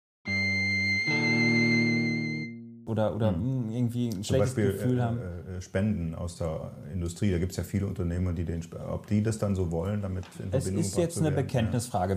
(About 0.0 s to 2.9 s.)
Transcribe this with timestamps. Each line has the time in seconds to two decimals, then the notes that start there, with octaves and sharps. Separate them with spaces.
0.27 G2 C7
1.07 A#2 D#3 A4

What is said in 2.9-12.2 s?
oder, oder mhm. irgendwie ein schlechtes Beispiel, Gefühl äh, haben. Äh, Spenden aus der Industrie, da gibt es ja viele Unternehmer, die den, ob die das dann so wollen, damit in Verbindung Es ist jetzt eine Bekenntnisfrage.